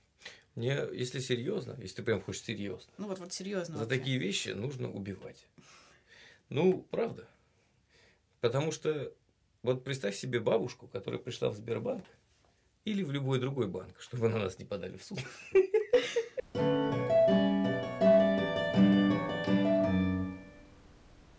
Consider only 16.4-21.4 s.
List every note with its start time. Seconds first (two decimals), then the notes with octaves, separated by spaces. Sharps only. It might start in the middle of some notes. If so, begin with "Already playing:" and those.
16.55 D3 A3 C#4 B4
16.92 B2 C#5
17.10 E5
17.28 G3 C#4 D5
17.64 B2 D5
17.83 C#5
18.01 G3 C#4 E5
18.20 D5
18.37 E2 D5
18.56 D5
18.73 B2 G3 D4 D5
18.92 D5
19.10 E2 C#5
19.29 D5
19.47 B2 G3 D4 D5
19.65 E5
19.83 F#2 D5